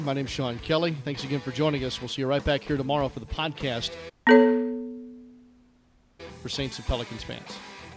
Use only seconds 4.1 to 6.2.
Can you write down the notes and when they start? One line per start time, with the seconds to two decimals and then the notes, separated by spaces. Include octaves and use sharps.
4.27 B3 A4 C#5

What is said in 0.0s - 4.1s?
My name's Sean Kelly. Thanks again for joining us. We'll see you right back here tomorrow for the podcast